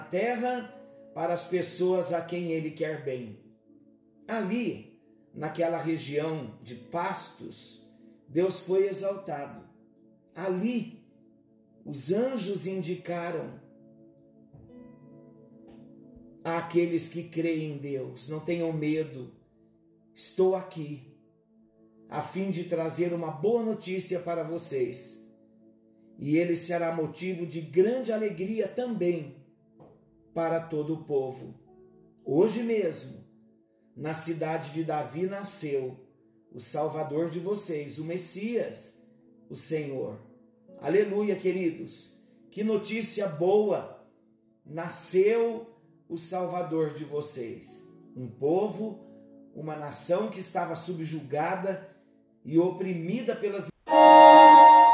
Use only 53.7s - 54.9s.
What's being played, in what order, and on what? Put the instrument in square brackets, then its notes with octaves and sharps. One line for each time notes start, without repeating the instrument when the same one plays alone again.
[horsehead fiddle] D#4 G#5 [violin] C#5 F5 [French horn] D#5 [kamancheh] A#5